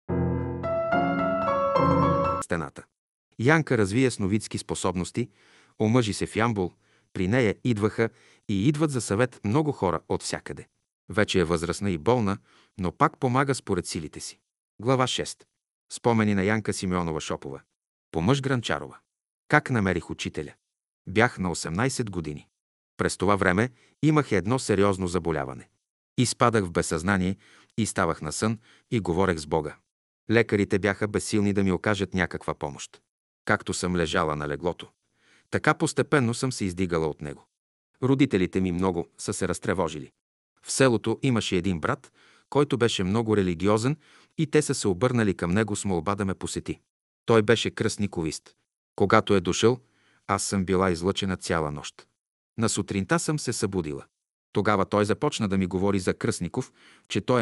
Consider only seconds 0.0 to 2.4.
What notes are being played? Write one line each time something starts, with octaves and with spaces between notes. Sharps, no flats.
F1 F2 C3 F3 A#3
E5 E6
A#1 A#2 G3 C#4 F5 F6
E5 E6
E6
C#5 C#6
F1 E2 C#3 C5 C6
C6
C#5 C#6
E6